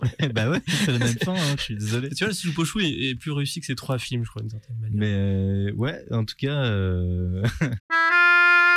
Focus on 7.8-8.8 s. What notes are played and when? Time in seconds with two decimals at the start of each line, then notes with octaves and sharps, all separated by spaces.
7.91 E4
8.10 F4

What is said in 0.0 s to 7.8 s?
ouais. bah ouais, c'est la même fin, hein, je suis désolé. Tu vois, le choupe au chou est, est plus réussi que ces trois films, je crois, d'une certaine manière. Mais euh, ouais, en tout cas, euh,